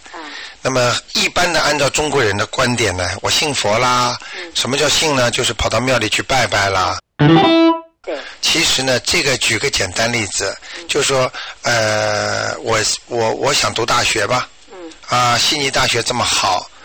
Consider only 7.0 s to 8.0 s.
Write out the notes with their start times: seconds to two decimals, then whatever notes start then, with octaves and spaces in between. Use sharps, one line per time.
7.21 D3
7.28 E3
7.36 G4
7.43 E4